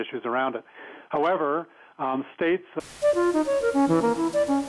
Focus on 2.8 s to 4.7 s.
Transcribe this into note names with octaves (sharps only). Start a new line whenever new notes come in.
D5
F4
D#4
C#5
A#4
C#4
E3
A#3
E4
D5
C#4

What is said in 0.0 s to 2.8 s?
issues around it. However, um, states uh,